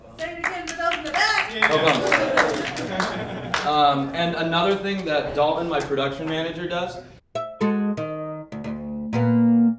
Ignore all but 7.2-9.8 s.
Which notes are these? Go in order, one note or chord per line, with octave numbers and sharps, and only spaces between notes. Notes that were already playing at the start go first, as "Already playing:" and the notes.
E5
G#3 F#4 A4
D#3
D2
D2
A#2 A#3 B3